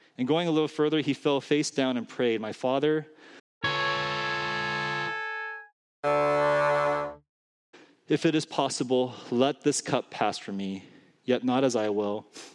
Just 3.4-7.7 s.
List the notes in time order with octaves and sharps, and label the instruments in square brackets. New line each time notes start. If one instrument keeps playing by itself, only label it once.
[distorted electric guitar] F4 B4 [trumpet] A4 [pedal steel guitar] C#5 [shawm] G#5
[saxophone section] D2 D3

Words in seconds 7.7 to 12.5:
if it is possible, let this cup pass from me, yet not as I will,